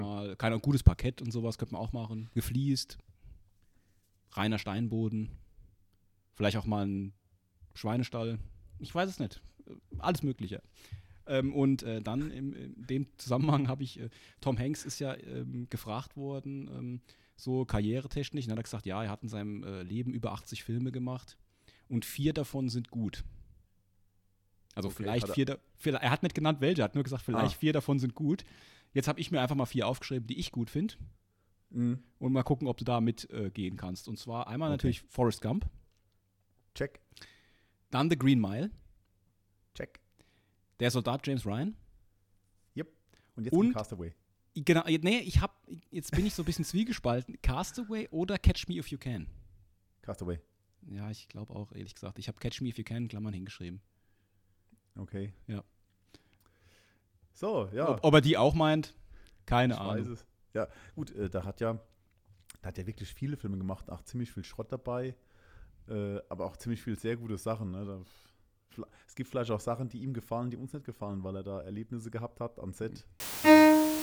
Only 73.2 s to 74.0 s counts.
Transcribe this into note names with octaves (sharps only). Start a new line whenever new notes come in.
D#4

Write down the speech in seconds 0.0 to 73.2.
mal, kein gutes Parkett und sowas könnte man auch machen. Gefliest, reiner Steinboden, vielleicht auch mal ein Schweinestall. Ich weiß es nicht. Alles Mögliche. Ähm, und äh, dann im, in dem Zusammenhang habe ich, äh, Tom Hanks ist ja ähm, gefragt worden, ähm, so karrieretechnisch, und hat er gesagt, ja, er hat in seinem äh, Leben über 80 Filme gemacht und vier davon sind gut. Also Okay, vielleicht er- vier, da, vielleicht, er hat nicht genannt welche, er hat nur gesagt, vielleicht Ah. vier davon sind gut. Jetzt habe ich mir einfach mal vier aufgeschrieben, die ich gut finde Mhm. und mal gucken, ob du da mitgehen äh, kannst. Und zwar einmal Okay. natürlich Forrest Gump, Check. dann The Green Mile, Check. der Soldat James Ryan. Yep. Und jetzt Und- Castaway. Genau, nee, ich habe jetzt bin ich so ein bisschen zwiegespalten. Castaway oder Catch Me If You Can. Castaway. Ja, ich glaube auch, ehrlich gesagt. Ich habe Catch Me If You Can in Klammern hingeschrieben. Okay. Ja. So, ja. Ob, ob er die auch meint, keine ich weiß Ahnung. es. Ja, gut, äh, da hat ja, da hat ja wirklich viele Filme gemacht, auch ziemlich viel Schrott dabei. Äh, aber auch ziemlich viel sehr gute Sachen. Ne? Da, es gibt vielleicht auch Sachen, die ihm gefallen, die uns nicht gefallen, weil er da Erlebnisse gehabt hat am Set.